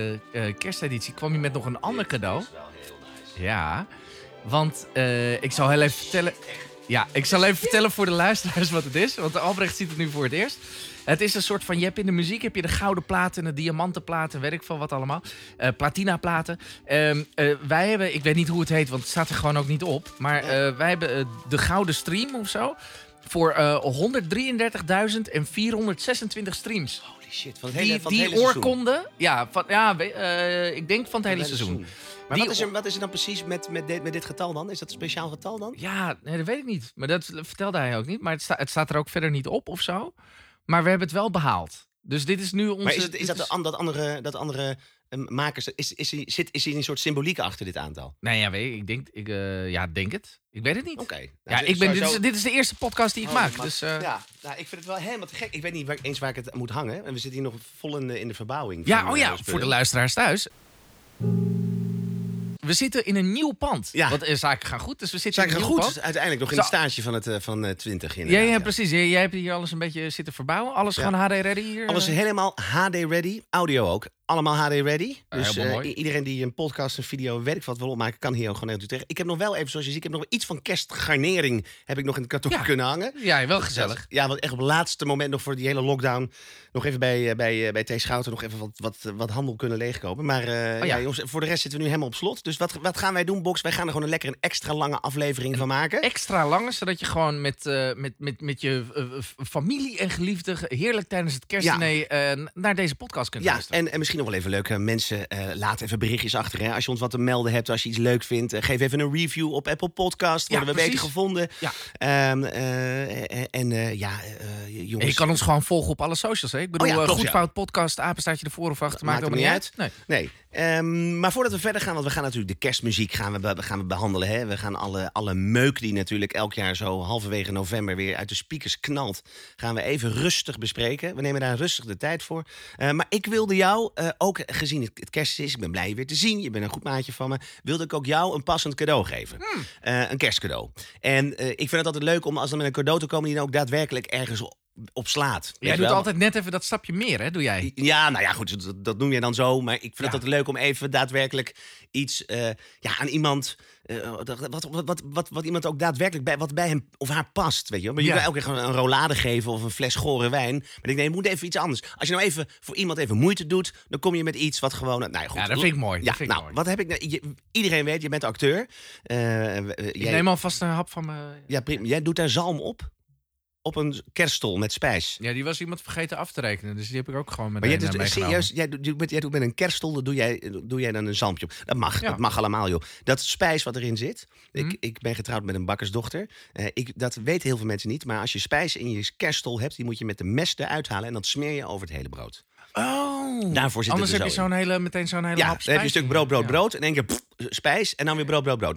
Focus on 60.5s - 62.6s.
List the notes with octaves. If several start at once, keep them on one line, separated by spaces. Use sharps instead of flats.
A#2 F3 A3 G4 G#4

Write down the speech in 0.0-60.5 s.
eh, kersteditie... kwam hij met nog een ander cadeau. Ja, want eh, ik zal heel even vertellen... Ja, ik zal even vertellen voor de luisteraars wat het is. Want Albrecht ziet het nu voor het eerst. Het is een soort van, je hebt in de muziek heb je de gouden platen, de diamanten platen, weet ik veel wat allemaal. Eh platina platen. Ehm, eh, wij hebben, ik weet niet hoe het heet, want het staat er gewoon ook niet op. Maar wij hebben de gouden stream of zo. Voor eh 133.426 streams. Holy shit, van het hele, Die, van het die hele seizoen. oorkonde, ja, van, ja ik denk van het hele seizoen. Maar wat is, er, wat is er dan precies met, met, dit, met dit getal dan? Is dat een speciaal getal dan? Ja, nee, dat weet ik niet. Maar dat vertelde hij ook niet. Maar het, sta- het staat er ook verder niet op of zo. Maar we hebben het wel behaald. Dus dit is nu onze... Maar is, het, is dit dat, dat andere, dat andere eh, makers, is, is, is, zit, is er een soort symboliek achter dit aantal? Nee, ja, weet ik. Ik denk, ik, eh, ja, denk het. Ik weet het niet. Oké. Ja, Nou, ik ben, dit, is, dit is de eerste podcast die ik Oh, maak. Dus, eh, ja, ja, nou, ik vind het wel helemaal te gek. Ik weet niet waar, eens waar ik het moet hangen. En we zitten hier nog vol in de, in de verbouwing. van, oh eh, ja, spullen. voor de luisteraars thuis.